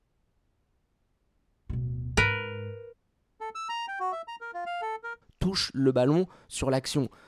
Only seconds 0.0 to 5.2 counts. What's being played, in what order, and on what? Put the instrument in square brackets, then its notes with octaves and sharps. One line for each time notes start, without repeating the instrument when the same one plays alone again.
[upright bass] D1 B2
[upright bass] G#2 [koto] A#4 B4
[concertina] A4
E6
A#5
G5
F#4
E5
A#5
A#4
F4
F5
A4
A#4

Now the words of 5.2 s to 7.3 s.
touchent le ballon sur l'action.